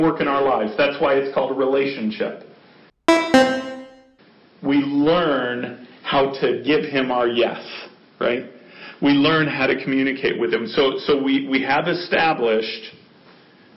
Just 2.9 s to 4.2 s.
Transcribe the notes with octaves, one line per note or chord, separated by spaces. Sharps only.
E4
C4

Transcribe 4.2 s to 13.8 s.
We learn how to give Him our yes, right? We learn how to communicate with Him. So, so we, we have established